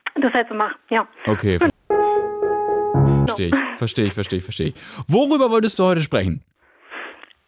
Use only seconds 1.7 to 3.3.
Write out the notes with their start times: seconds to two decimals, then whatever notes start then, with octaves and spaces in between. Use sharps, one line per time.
1.90 G#4
2.16 G#4
2.42 G#4
2.68 G#4
2.94 C#2